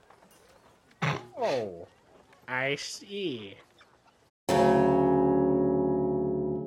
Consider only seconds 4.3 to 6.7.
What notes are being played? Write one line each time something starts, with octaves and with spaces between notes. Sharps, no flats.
D2 C#3 F#3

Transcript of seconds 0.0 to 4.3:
Oh, I see.